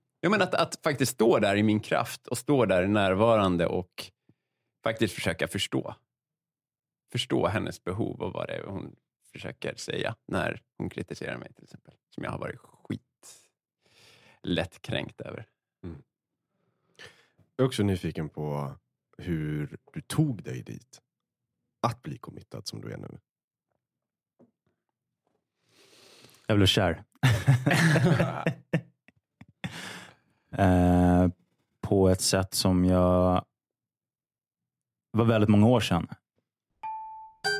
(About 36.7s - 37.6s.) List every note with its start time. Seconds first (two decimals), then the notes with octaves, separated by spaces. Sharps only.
36.83 A5
37.45 G#4 G5 F#6